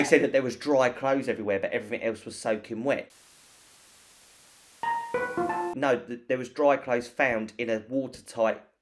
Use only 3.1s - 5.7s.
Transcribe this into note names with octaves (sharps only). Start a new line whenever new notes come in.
A#5
B4
F4
A5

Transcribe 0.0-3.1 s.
said that there was dry clothes everywhere, but everything else was soaking wet.